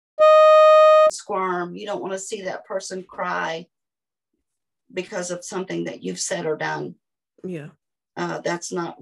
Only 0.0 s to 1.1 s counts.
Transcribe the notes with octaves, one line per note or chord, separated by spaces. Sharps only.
D#5